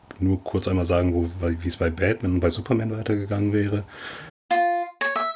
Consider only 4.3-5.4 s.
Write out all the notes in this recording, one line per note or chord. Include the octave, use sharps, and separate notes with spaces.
F4
C#5
E5